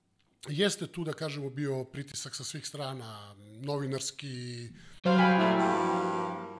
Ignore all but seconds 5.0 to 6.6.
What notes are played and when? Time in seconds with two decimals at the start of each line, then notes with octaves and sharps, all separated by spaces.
5.06 F#3 G3 C5 F5
5.18 G5 G#5 B5
5.38 A#2 G3 A3 E4
5.60 G2 F3 A#3 G5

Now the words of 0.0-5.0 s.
jeste tu, da kažemo, bio pritisak sa svih strana, novinarski,